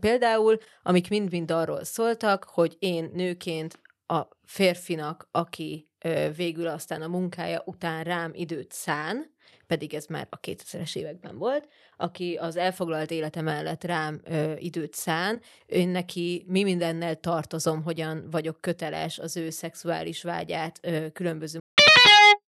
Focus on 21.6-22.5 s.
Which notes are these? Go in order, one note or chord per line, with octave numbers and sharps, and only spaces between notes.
D5
D#5
B4
G#4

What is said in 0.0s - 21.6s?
Például, amik mind-mind arról szóltak, hogy én nőként a férfinak, aki végül aztán a munkája után rám időt szán, pedig ez már a 2000-es években volt, aki az elfoglalt élete mellett rám ö, időt szán, én neki mi mindennel tartozom, hogyan vagyok köteles az ő szexuális vágyát ö, különböző